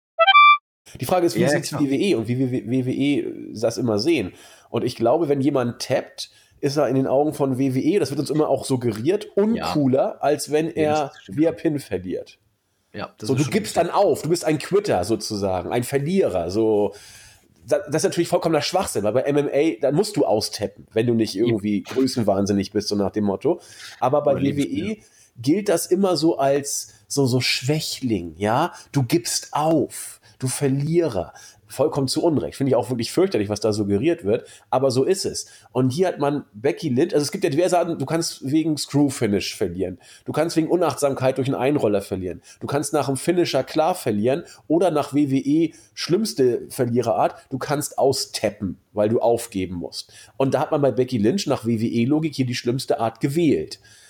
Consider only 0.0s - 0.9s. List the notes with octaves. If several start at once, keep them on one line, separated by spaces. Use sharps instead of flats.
E5
G5
D6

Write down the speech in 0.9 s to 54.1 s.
Die Frage ist, wie ja, sieht die WWE und wie WWE das immer sehen. Und ich glaube, wenn jemand tappt, ist er in den Augen von WWE, das wird uns immer auch suggeriert, uncooler, ja. als wenn er via Pin verliert. Ja, so, du gibst dann auf, du bist ein Quitter sozusagen, ein Verlierer. So, das ist natürlich vollkommener Schwachsinn, weil bei MMA, dann musst du austappen, wenn du nicht irgendwie größenwahnsinnig bist, so nach dem Motto. Aber bei Oder WWE gilt das immer so als so, so Schwächling, ja? Du gibst auf, du Verlierer vollkommen zu Unrecht. Finde ich auch wirklich fürchterlich, was da suggeriert wird. Aber so ist es. Und hier hat man Becky Lynch, also es gibt ja diverse Arten, du kannst wegen Screw-Finish verlieren. Du kannst wegen Unachtsamkeit durch einen Einroller verlieren. Du kannst nach einem Finisher klar verlieren oder nach WWE schlimmste Verliererart, du kannst austappen, weil du aufgeben musst. Und da hat man bei Becky Lynch nach WWE-Logik hier die schlimmste Art gewählt.